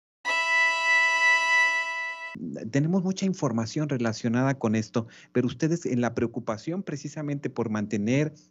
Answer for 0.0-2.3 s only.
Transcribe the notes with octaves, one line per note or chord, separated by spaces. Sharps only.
E5 B5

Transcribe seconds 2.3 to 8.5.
tenemos mucha información relacionada con esto, pero ustedes en la preocupación precisamente por mantener